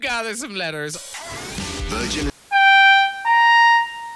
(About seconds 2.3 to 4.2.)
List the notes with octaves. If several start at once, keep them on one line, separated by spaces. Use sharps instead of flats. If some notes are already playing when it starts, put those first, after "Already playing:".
G5
A#5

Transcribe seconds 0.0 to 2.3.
gather some letters. Virgin